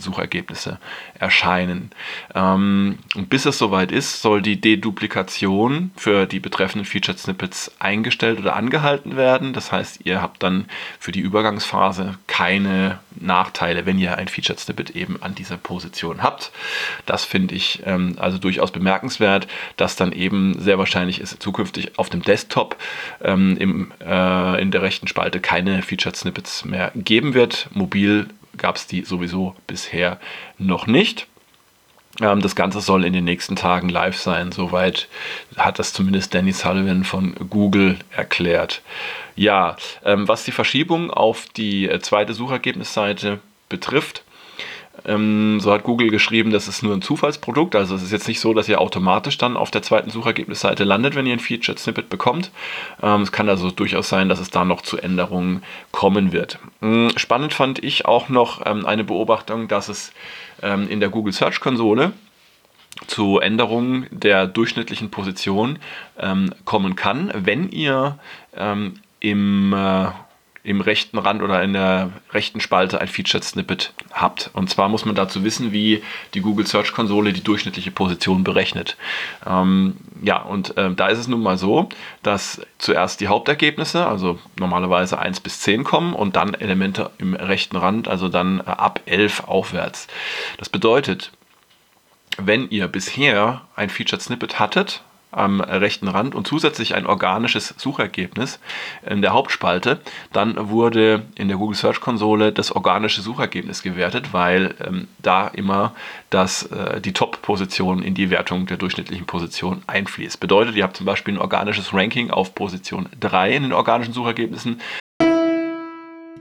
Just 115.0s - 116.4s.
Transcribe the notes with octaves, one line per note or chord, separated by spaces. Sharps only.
E4